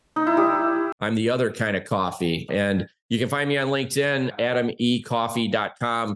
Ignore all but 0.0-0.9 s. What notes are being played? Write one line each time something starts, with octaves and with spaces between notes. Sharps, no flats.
D#4
E4
G3